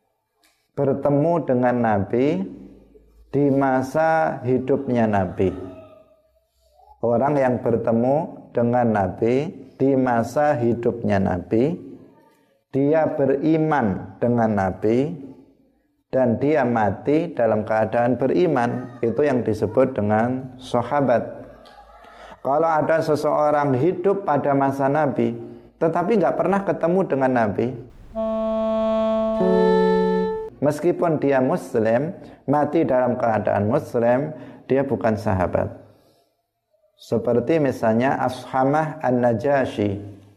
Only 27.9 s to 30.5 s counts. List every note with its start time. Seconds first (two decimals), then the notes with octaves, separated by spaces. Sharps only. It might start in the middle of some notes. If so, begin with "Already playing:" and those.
28.15 A3
29.40 F#3 A4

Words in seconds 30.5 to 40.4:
meskipun dia muslim mati dalam keadaan muslim dia bukan sahabat seperti misalnya Ashamah An-Najashi